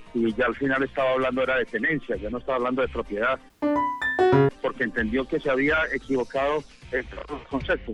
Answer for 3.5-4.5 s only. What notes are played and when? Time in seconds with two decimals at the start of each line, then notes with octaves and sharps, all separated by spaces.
3.62 D4
3.76 B5
4.02 A6
4.19 F#4
4.32 C#3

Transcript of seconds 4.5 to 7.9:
porque entendió que se había equivocado en los conceptos.